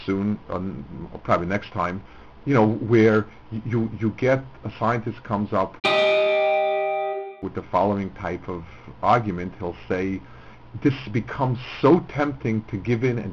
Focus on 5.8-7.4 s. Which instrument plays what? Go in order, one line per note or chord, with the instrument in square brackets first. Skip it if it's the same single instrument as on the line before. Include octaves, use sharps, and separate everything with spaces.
[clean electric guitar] G4 D#5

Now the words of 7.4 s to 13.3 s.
with the following type of argument. He'll say, "This becomes so tempting to give in and